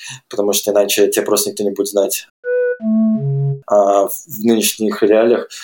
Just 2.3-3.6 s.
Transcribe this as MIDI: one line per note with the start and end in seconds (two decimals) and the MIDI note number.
2.45 2.72 71
2.82 3.15 57
3.17 3.52 49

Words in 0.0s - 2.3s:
потому что иначе тебе просто никто не будет знать.